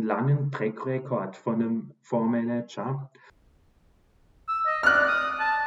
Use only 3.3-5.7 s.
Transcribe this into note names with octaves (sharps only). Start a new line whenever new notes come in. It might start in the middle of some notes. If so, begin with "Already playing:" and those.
E6
D#5
D5 F6 F#6
D#6
A5